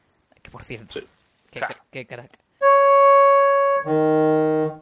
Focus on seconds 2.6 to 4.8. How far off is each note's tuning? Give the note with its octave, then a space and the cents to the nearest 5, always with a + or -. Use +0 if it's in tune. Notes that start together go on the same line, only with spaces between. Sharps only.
C#5 +5
D#3 +0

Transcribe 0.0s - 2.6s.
Que por cierto, Sí, qué, claro.